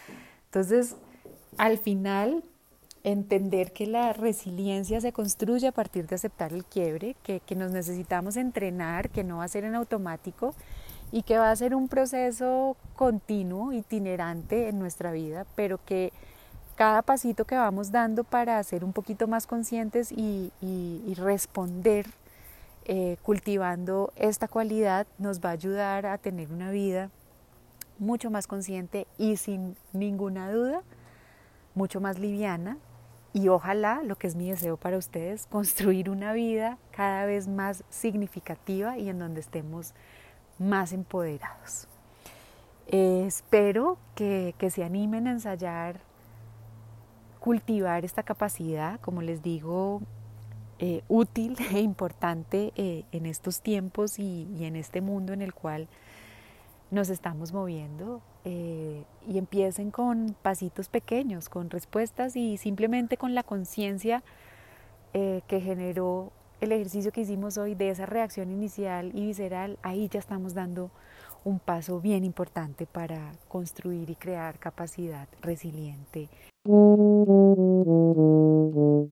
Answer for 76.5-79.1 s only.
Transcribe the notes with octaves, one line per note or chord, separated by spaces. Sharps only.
G#3
G#3
G3
F#3
E3
D#3
D3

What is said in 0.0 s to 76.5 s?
Entonces, al final, entender que la resiliencia se construye a partir de aceptar el quiebre, que, que nos necesitamos entrenar, que no va a ser en automático y que va a ser un proceso continuo, itinerante en nuestra vida, pero que cada pasito que vamos dando para ser un poquito más conscientes y, responder eh, cultivando esta cualidad nos va a ayudar a tener una vida mucho más consciente y sin ninguna duda mucho más liviana y ojalá, lo que es mi deseo para ustedes, construir una vida cada vez más significativa y en donde estemos más empoderados. Eh, espero que, que se animen a ensayar cultivar esta capacidad, como les digo, eh, útil e importante eh, en estos tiempos y, en este mundo en el cual nos estamos moviendo eh, y empiecen con pasitos pequeños, con respuestas y simplemente con la conciencia que generó el ejercicio que hicimos hoy de esa reacción inicial y visceral, ahí ya estamos dando un paso bien importante para construir y crear capacidad resiliente